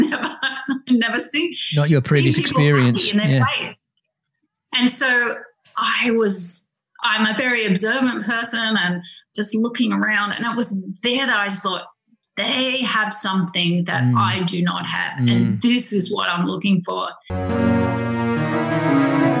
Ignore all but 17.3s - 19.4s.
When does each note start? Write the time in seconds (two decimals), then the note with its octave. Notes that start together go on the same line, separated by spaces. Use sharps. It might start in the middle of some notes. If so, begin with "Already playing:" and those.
Already playing: F#2 F#3
17.49 A#2 A#3
18.19 A#2 A#3
18.36 D#3 D#4
18.53 E3 E4
18.70 D#3 D#4
18.88 C#3 C#4
19.22 B2 B3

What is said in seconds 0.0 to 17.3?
never, never seen not your previous experience. happy in their Yeah. faith. And so I was, I'm a very observant person and just looking around. And it was there that I just thought, they have something that Mm. I do not have. Mm. And this is what I'm looking for.